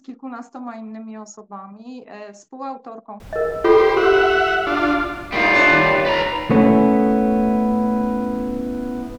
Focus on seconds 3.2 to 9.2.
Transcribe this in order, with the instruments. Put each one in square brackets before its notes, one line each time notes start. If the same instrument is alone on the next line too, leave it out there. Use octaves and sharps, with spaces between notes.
[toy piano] A#4 D#5
[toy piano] F4 A4 B5 [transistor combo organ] G4 C5
[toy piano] G4 [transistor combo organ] E5 F#5
[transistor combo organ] D4 F4
[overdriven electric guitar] G3 F4 [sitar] A#3 D#4
[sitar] D4 E4 C#5
D#2
[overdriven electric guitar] B4 A#5
[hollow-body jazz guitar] A3 B3 C#4 E4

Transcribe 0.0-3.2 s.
kilkunastoma innymi osobami e, współautorką